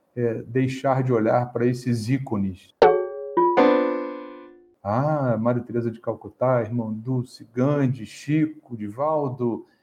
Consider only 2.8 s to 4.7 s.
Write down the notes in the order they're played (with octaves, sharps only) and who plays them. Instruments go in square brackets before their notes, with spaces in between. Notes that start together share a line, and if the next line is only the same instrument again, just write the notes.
[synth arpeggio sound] F#4 A4 [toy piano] G#4 C#5 G5
[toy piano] F4
[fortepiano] B3 C4 D4 [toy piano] F#5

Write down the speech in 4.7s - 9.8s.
Ah, Maria Teresa de Calcutá, Irmão Dulce, Gandhi, Chico, Divaldo